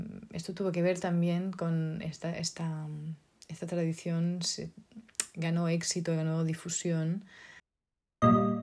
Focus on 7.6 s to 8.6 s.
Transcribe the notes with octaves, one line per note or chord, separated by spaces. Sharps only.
A#2 G3 D#5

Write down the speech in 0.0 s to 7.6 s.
esto tuvo que ver también con esta, esta, esta tradición, ganó éxito, ganó difusión